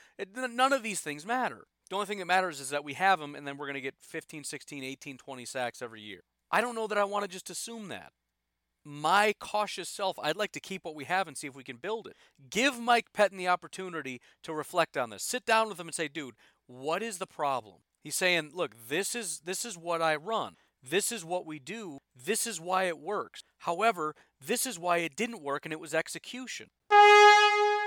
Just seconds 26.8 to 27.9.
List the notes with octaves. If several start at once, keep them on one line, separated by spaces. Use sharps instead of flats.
G#4